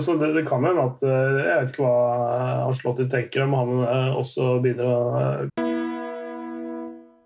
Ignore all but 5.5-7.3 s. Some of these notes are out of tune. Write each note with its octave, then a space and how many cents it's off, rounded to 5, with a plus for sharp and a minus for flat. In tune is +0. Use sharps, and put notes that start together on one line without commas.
B3 -40 E4 +0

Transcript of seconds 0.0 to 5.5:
så det, det kan hende at eh, Jeg vet ikke hva Ancelotti tenker om han eh, også begynner å eh,